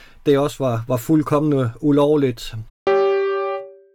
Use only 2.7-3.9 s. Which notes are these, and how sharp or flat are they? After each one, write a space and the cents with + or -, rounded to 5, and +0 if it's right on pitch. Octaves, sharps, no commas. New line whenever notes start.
G4 +0 C#5 +30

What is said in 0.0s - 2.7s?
det også var, var fuldkommende ulovligt,